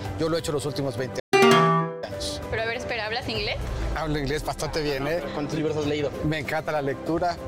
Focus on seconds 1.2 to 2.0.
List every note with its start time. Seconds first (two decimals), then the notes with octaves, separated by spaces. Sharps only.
1.33 G4
1.42 A#3
1.51 E3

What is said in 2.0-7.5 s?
años. Pero a ver, espera, ¿hablas inglés? Hablo inglés bastante bien, ¿eh? ¿Cuántos libros has leído? Me encanta la lectura,